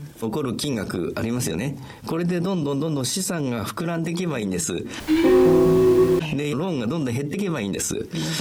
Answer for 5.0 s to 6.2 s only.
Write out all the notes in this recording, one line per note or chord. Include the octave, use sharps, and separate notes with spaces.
D#4
E4
C4 F#4
E3
E3
E3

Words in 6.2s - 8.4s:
で、ローンがどんどん減っていけばいいんです。